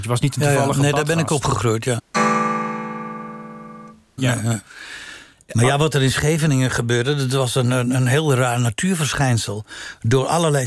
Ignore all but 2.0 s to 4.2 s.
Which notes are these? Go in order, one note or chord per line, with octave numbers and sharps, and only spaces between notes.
D3 E3 G3 A3 D4